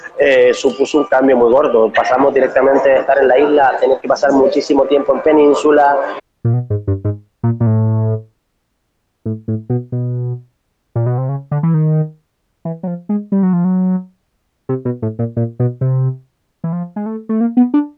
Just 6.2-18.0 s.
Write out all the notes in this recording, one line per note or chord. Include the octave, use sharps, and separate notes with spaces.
A#2
B2
G#2
G2
G#2
A#2
A#2
A2
A2
A2
B2
B2
A#2
B2
C3
C#3
D3
E3
D#3
E3
F#3
F3
G#3
G3
F#3
F3
F#3
C3
B2
A2
A#2
A#2
B2
C3
E3
F3
G#3
A3
A3
A#3
B3
D4